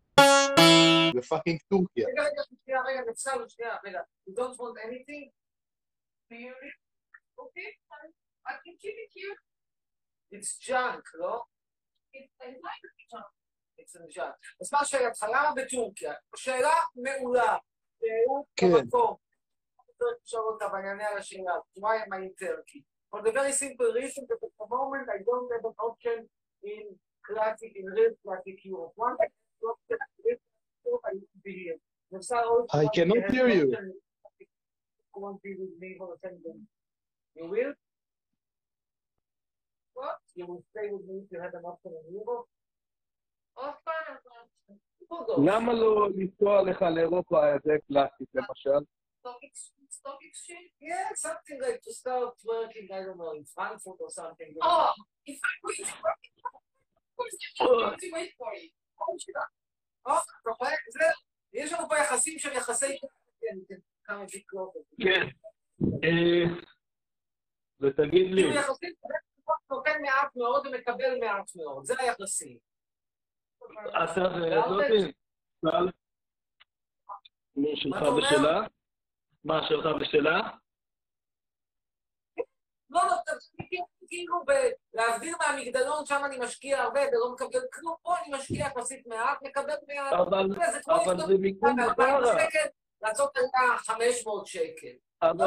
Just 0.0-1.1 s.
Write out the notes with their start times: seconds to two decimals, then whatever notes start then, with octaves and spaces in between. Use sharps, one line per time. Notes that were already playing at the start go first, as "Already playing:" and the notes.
0.18 C#4
0.57 E3 E4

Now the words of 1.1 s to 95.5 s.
בפאקינג טורקיה. רגע, רגע, שנייה, רגע, נצל, שנייה, רגע. You don't want anything? Okay, I can keep it here. It's junk, לא? It's junk. אז מה שאלתך, למה בטורקיה? שאלה מעולה. כן. במקום. אני אענה על השאלה. I in Turkey? For the very simple reason that at the moment I don't have an option in classic, in real classic Europe. Once I have option in real classic Europe, I will be here. אפשר עוד I cannot have hear you. option. You won't be with me for the same day. You will? What? You will stay with me if you have an option in Europe? What kind of option? Hold on. למה לא לנסוע לך לאירופה, זה קלאסית למשל? Stock ex- stock exchange? Yeah, something like to start working, I don't know, in Frankfurt or something. Oh, if I wait for it, of course I'm going to wait for it. אה, אתה רואה? יש לנו פה יחסים של יחסי... כן, כן. כן. אה, ותגיד לי, כאילו יחסים, נותן מעט מאוד ומקבל מעט מאוד, זה היחסים. אתה וזאתי, טל, מי שלך? ושלה? מה שלך ושלה? לא, לא, כאילו, להבדיל מהמגדלון, שם אני משקיע הרבה ולא מקבל כלום, פה אני משקיע יחסית מעט, מקבל מעט. אבל, זה מיקום ב-2,000 חרא. שקל, לעשות עליה 500 שקל. אבל